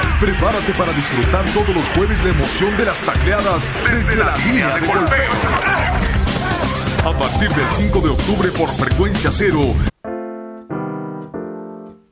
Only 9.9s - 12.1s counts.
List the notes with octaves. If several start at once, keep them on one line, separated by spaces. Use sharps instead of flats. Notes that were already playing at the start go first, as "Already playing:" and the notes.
A3 C4 F4
C3 D#3 G3 B3
F3 A3 D4 G4 A#4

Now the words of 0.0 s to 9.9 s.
Prepárate para disfrutar todos los jueves la emoción de las tacleadas desde la línea de golpeo. A partir del 5 de octubre por Frecuencia Cero,